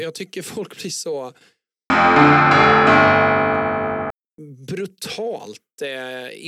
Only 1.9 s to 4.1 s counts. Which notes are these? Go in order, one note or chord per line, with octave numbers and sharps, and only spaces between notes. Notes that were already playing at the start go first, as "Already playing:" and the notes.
Already playing: F1 F2
D3
F1
G1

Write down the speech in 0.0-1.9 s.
jag tycker folk blir så